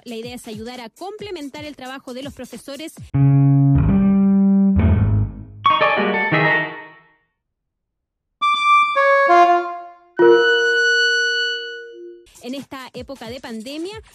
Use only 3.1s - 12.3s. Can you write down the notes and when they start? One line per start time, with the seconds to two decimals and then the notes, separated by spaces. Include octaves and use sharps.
3.14 C#3
3.75 G#1 D#2
3.89 G3
4.76 E2 G2 F#3 A3
4.96 G#1
5.66 D#4 C#6
5.81 A4 D5 D#5 G#5
5.97 G3 G#3 A#3 F#4
6.14 A4
6.32 D#3 E3 D#4 G#4 E5
6.45 F#4 A4 A#4 A#5
8.42 D6
8.55 D6
8.96 C#5
9.29 F4
10.19 F4 A#4 F#6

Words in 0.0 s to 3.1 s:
La idea es ayudar a complementar el trabajo de los profesores